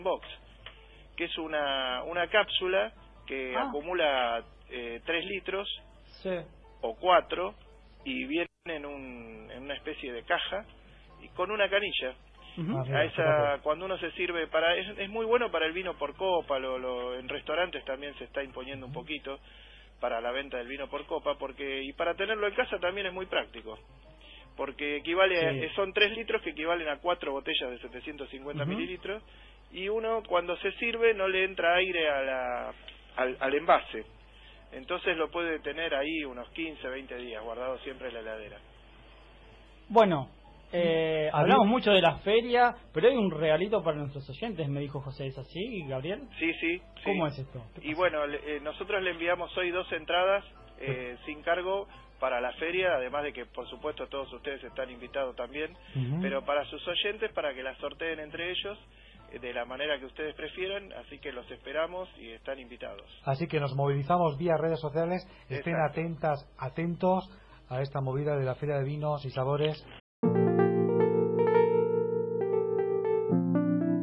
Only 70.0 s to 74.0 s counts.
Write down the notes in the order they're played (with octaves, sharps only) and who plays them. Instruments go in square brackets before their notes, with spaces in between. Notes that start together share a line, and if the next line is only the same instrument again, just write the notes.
[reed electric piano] A#2 F3 A#3 A4
G4
F4
G4
A#4
A4
A#4
A4
A#4
G4
A4
G4
A4
A#2 F3 C4
D4
E4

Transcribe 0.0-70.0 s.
box, que es una una cápsula que Ah. acumula eh, 3 litros Sí. o 4 y viene en, un, en una especie de caja y con una canilla. Ah, A esa, cuando uno se sirve para es, es muy bueno para el vino por copa lo, lo- en restaurantes también se está imponiendo un poquito para la venta del vino por copa porque y para tenerlo en casa también es muy práctico porque equivale Sí. eh, son 3 litros que equivalen a cuatro botellas de 750 Ujú. mililitros y uno cuando se sirve no le entra aire a la, al, al envase entonces lo puede tener ahí unos 15 20 días guardado siempre en la heladera Bueno, eh, hablamos mucho de la feria, pero hay un regalito para nuestros oyentes, me dijo José. ¿Es así, Gabriel? sí sí ¿Cómo sí. es esto? ¿Qué Y bueno, le- eh, nosotros le enviamos hoy dos entradas eh, sin cargo para la feria, además de que por supuesto todos ustedes están invitados también, pero para sus oyentes para que las sorteen entre ellos eh, de la manera que ustedes prefieran, así que los esperamos y están invitados. Así que nos movilizamos vía redes sociales. Estén Exacto. atentas, atentos a esta movida de la Feria de Vinos y Sabores